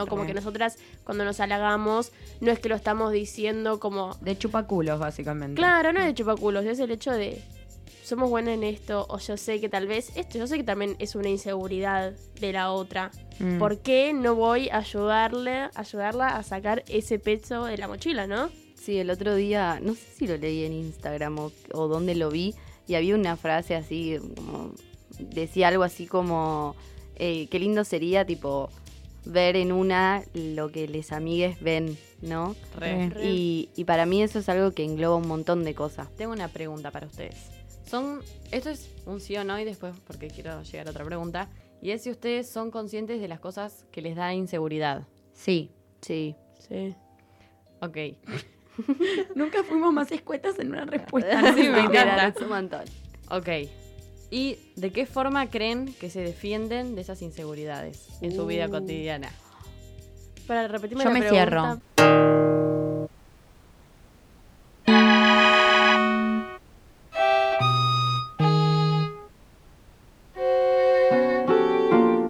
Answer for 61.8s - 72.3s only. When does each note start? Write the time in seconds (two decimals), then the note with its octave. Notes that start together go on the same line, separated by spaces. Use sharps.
61.98 A#2 D#3
64.88 A3 F#4 D#5 G#5 B5
67.13 G4 E5
67.60 B2 D#6
68.40 D#3 G#4
70.37 F#4 C5
71.10 B3 C#4
71.47 C#4 F#4 G4 A4
71.91 A#3 D4 F4